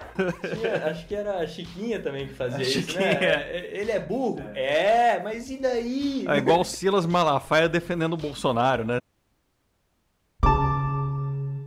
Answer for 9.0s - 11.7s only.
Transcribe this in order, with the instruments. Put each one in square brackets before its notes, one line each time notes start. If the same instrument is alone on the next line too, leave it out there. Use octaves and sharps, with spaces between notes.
[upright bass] C#3 [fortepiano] A5 D6